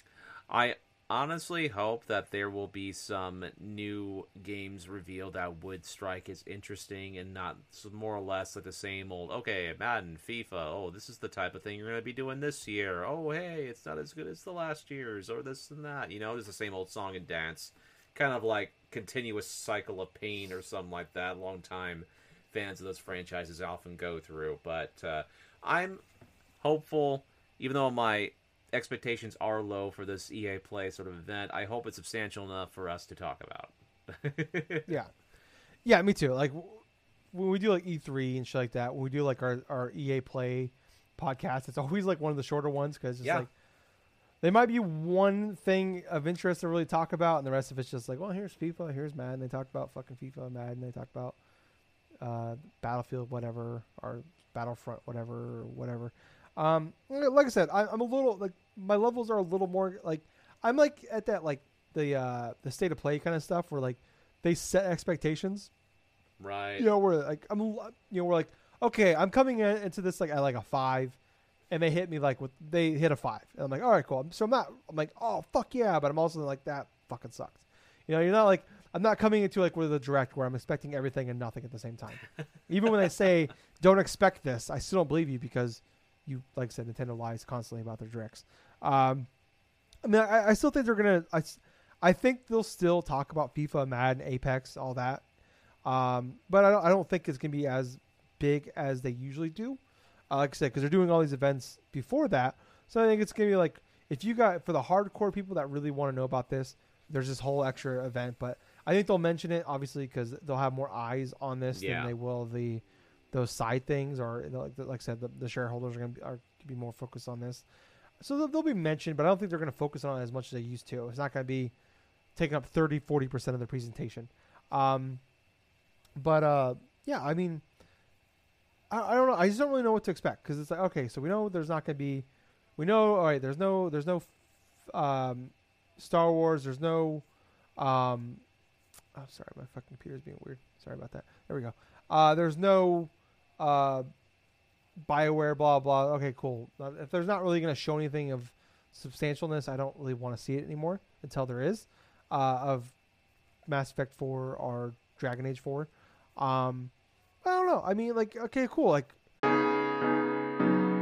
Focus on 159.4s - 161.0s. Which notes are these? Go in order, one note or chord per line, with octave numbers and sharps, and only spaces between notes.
C#3 B3 D#4 G#4
C#3 B3 D#4
C#3 F#3 B3 D#4